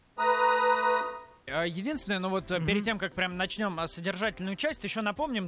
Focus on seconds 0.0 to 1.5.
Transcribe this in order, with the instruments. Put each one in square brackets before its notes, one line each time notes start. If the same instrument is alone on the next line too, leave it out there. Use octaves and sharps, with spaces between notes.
[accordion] A3 B4 A#5 D#6